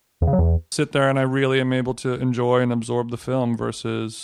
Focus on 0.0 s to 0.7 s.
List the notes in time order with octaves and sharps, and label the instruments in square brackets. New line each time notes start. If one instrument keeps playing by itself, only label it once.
[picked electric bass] E2
C#3
F#3
E2